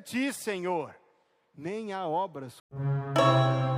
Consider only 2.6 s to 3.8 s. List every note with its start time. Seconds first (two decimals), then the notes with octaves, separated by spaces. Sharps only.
2.77 C#3
3.16 C3 C4 E4 C#5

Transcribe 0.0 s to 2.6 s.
ti, Senhor, nem há obras